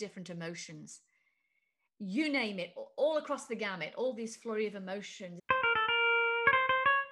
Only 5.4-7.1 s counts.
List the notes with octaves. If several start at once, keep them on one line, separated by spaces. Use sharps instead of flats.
C5
A#4
A4
A#4
C#5
C5
C5
C#5